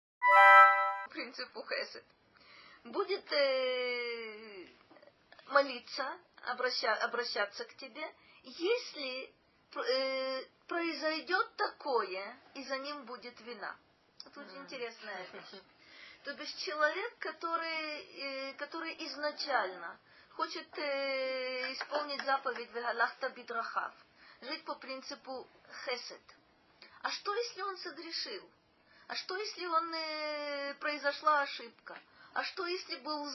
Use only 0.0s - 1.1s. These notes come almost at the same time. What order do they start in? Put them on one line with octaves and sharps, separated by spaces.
B5 D5 E6 G5